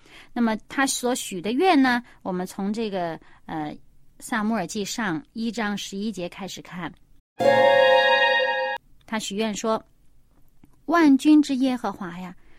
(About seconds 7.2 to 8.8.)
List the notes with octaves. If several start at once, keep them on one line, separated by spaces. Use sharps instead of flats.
C5 C#5 F5 G#5 A#5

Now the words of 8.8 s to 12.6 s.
他许愿说：“万军之耶和华呀，